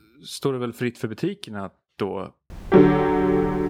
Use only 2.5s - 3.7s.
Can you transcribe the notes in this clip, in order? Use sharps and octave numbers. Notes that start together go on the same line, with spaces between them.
D3 F#3 G4